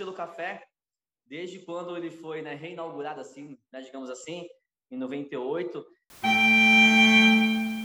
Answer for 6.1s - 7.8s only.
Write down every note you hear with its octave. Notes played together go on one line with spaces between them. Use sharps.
A3 G5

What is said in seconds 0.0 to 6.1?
do Café, desde quando ele foi né, reinaugurado, assim, né, digamos assim, em 98,